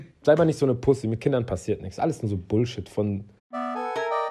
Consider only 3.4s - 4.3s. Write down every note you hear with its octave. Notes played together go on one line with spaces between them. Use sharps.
B3 D5 E5
A4 B4 F#5 G#5 E6
A#4 E5 A#5 G#6
D5 D#5 G5 D6